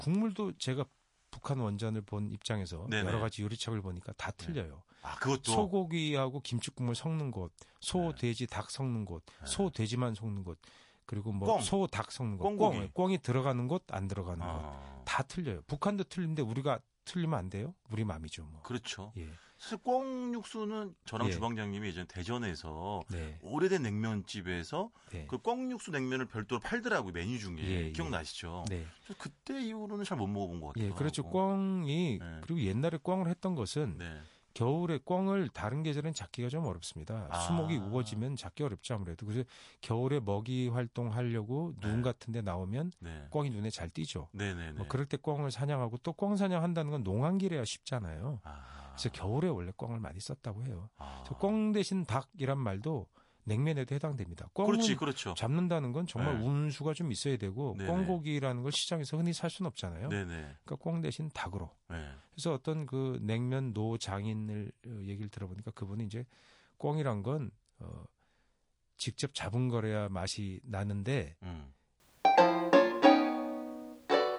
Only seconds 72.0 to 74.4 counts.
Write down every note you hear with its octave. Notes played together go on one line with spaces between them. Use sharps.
G5
F3 E4 C5 A5
A#3 D4 F4 C#5
B3 C#4 D#4 C#5 G5
F#4 A4 B4 D5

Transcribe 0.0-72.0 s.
국물도 제가 북한 원전을 본 입장에서 네네. 여러 가지 요리책을 보니까 다 틀려요. 아 그것도. 소고기하고 김치국물 섞는 곳, 소, 네. 돼지, 닭 섞는 곳, 소, 돼지만 섞는 곳, 그리고 뭐 꽁. 소, 닭 섞는 곳. 꽁, 꽁이 들어가는 곳, 안 들어가는 곳, 아, 다 틀려요. 북한도 틀린데 우리가 틀리면 안 돼요? 우리 마음이죠, 뭐. 그렇죠. 예, 사실 꽁 육수는 저랑 예. 주방장님이 예전 대전에서 네, 오래된 냉면집에서 네, 그 꽁육수 냉면을 별도로 팔더라고요 메뉴 중에 예, 예. 기억나시죠? 네. 저 그때 이후로는 잘 못 먹어본 것 같아요. 예, 그렇죠. 꽁이 네. 그리고 옛날에 꽁을 했던 것은 네. 겨울에 꽁을 다른 계절엔 잡기가 좀 어렵습니다. 아. 수목이 우거지면 잡기 어렵죠 아무래도. 그래서 겨울에 먹이 활동하려고 눈 네. 같은데 나오면 네. 꽁이 눈에 잘 띄죠. 네네네. 뭐 그럴 때 꽁을 사냥하고 또꽁 사냥한다는 건 농한길에야 쉽잖아요. 아. 그래서 겨울에 원래 꽁을 많이 썼다고 해요. 아. 그래서 꽁 대신 닭이란 말도 냉면에도 해당됩니다. 꽁은 그렇지, 그렇죠. 잡는다는 건 정말 네. 운수가 좀 있어야 되고 네네. 꽁고기라는 걸 시장에서 흔히 살 수는 없잖아요. 네네. 그러니까 꽁 대신 닭으로. 네. 그래서 어떤 그 냉면 노 장인을 어, 얘기를 들어보니까 그분이 이제 꽁이란 건 어, 직접 잡은 거래야 맛이 나는데 음.